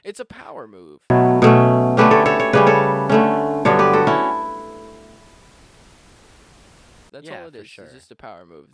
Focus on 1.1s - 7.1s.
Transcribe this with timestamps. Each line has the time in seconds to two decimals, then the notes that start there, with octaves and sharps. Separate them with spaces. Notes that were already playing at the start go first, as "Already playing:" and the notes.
Already playing: B2 F#3 A3 A4 B4 C#5
1.42 B2 A3 C#4
1.97 D3 A3 C#4 G4 B4
2.11 A4 C#5
2.26 A4 C#5
2.40 C#5
2.53 C#3 G3 C#4 B4
2.67 A4 C#5
3.09 D3 A3 C#4
3.65 G2 D3 F#3 B3 A4 C#5
3.79 G4 B4
3.93 F#4 A4
4.07 C#4 E4